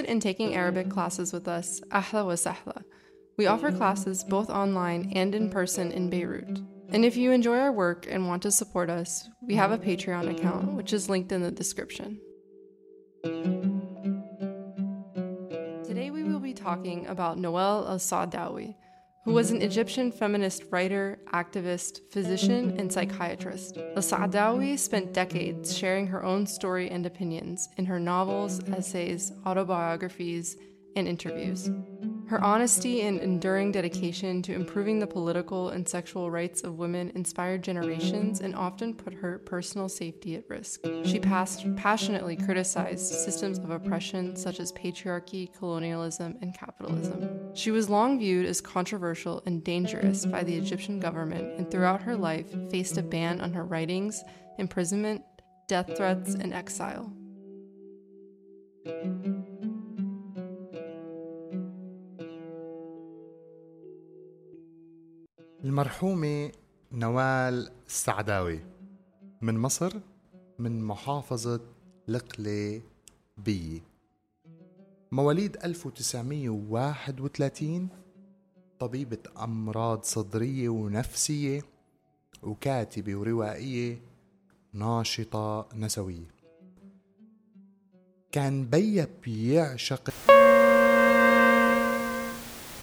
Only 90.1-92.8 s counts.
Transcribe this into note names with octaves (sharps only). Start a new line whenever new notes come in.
A#3 C5 C#5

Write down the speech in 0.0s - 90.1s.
in taking Arabic classes with us, ahla wa sahla. We offer classes both online and in person in Beirut. And if you enjoy our work and want to support us, we have a Patreon account, which is linked in the description. Today we will be talking about Noel al Saadawi, who was an Egyptian feminist writer, activist, physician, and psychiatrist. Al Saadawi spent decades sharing her own story and opinions in her novels, essays, autobiographies, and interviews. Her honesty and enduring dedication to improving the political and sexual rights of women inspired generations and often put her personal safety at risk. She past- passionately criticized systems of oppression such as patriarchy, colonialism, and capitalism. She was long viewed as controversial and dangerous by the Egyptian government and throughout her life faced a ban on her writings, imprisonment, death threats, and exile. المرحومة نوال السعداوي من مصر من محافظة لقلة بي مواليد 1931 طبيبة أمراض صدرية ونفسية وكاتبة وروائية ناشطة نسوية. كان بيا بيعشق